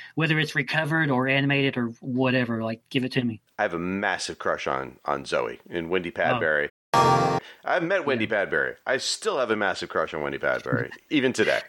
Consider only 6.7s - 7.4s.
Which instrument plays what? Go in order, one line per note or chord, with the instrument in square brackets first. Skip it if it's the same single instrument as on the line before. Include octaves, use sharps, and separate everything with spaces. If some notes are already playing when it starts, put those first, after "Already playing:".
[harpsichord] F2 C3 D#3 [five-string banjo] A#3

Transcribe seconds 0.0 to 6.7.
whether it's recovered or animated or whatever. Like, give it to me. I have a massive crush on on Zoe and Wendy Padbury.